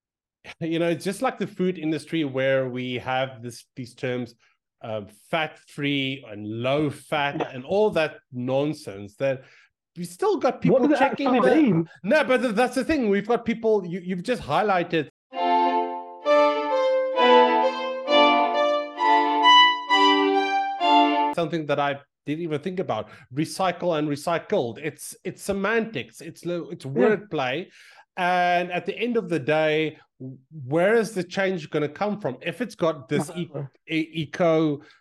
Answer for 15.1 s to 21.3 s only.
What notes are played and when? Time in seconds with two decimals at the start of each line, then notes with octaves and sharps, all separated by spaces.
15.36 C4 F4 A4
16.26 D4 A4 D5
16.72 C5
17.17 B3 E4 A4 B4
17.62 C5
18.08 B3 D4 F4 A4 D5
18.53 D5
18.99 D4 F4 A4 B5
19.44 B5
19.90 D4 G4 B5
20.35 G5
20.80 D4 F4 A4 F5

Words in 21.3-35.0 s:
something that I didn't even think about: recycle and recycled. It's it's semantics. It's it's wordplay, and at the end of the day, where is the change going to come from? If it's got this e- eco